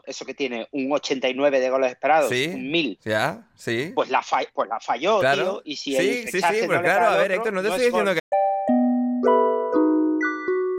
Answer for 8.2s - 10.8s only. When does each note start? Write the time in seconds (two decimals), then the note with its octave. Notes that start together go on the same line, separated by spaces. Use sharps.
8.32 D5 G5
8.67 B3 D#5
9.23 G4 A4 B4 E5 B5
9.72 D#4 F#4 G#4 B4
10.21 D6 F#6 B6
10.48 F#4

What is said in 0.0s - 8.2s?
Eso que tiene un 89 de goles esperados, un 1000. Ya, sí. Pues la, pues la falló, tío. Y si sí, sí, sí, pues claro, a ver, Héctor, no te estoy diciendo que